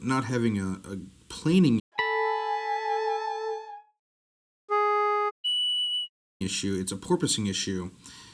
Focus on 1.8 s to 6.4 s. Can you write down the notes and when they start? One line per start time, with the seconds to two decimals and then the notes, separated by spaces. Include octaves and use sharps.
1.99 A4 G#5 A5 B5
4.71 G#4
5.44 F#7